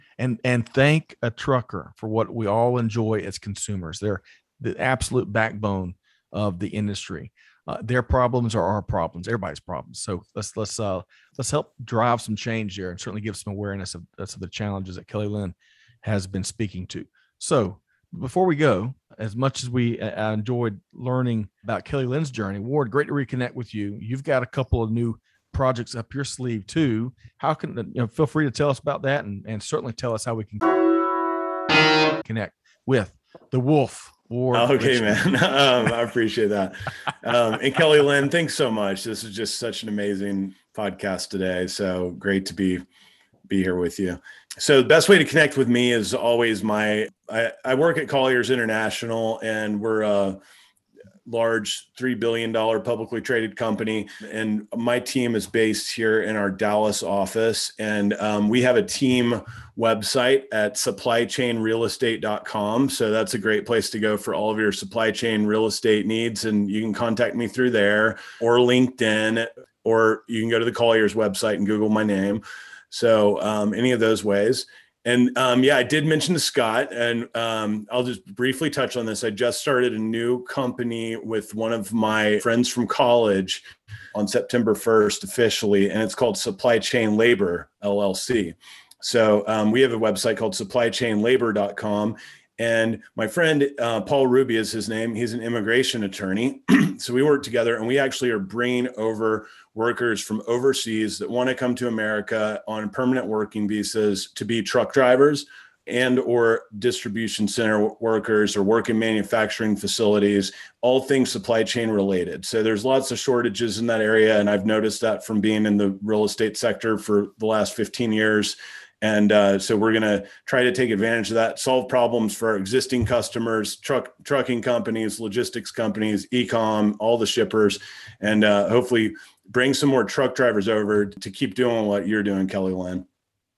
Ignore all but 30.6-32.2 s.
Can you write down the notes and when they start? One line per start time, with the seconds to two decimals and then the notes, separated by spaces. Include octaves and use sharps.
30.61 E4 F#4 C#5
31.70 D#3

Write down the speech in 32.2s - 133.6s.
connect with the Wolf. Ward okay, man. um, I appreciate that. Um, and Kelly Lynn, thanks so much. This is just such an amazing podcast today. So great to be be here with you. So the best way to connect with me is always my I, I work at Colliers International and we're a large $3 billion publicly traded company. And my team is based here in our Dallas office. And um, we have a team website at supplychainrealestate.com. So that's a great place to go for all of your supply chain real estate needs. And you can contact me through there or LinkedIn, or you can go to the Colliers website and Google my name. So um, any of those ways. And um, yeah, I did mention to Scott, and um, I'll just briefly touch on this. I just started a new company with one of my friends from college on September 1st officially, and it's called Supply Chain Labor LLC. So um, we have a website called supplychainlabor.com. And my friend uh, Paul Ruby is his name. He's an immigration attorney. so we work together, and we actually are bringing over workers from overseas that want to come to America on permanent working visas to be truck drivers and or distribution center workers or work in manufacturing facilities all things supply chain related. So there's lots of shortages in that area and i've noticed that from being in the real estate sector for the last 15 years and uh, so we're going to try to take advantage of that solve problems for our existing customers truck trucking companies logistics companies ecom all the shippers and uh, hopefully bring some more truck drivers over to keep doing what you're doing, Kelly Lynn.